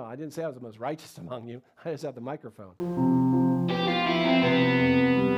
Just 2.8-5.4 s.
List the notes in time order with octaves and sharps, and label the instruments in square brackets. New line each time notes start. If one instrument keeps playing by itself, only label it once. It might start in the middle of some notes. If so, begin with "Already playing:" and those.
Already playing: [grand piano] F3
C3
F3
[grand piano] B3 [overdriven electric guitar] G4
[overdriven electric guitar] F4
[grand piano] F3 [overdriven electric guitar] E4
[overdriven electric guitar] C4
[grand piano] C3 [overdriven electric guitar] B3
[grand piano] F2
G3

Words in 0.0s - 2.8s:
I didn't say I was the most righteous among you. I just have the microphone.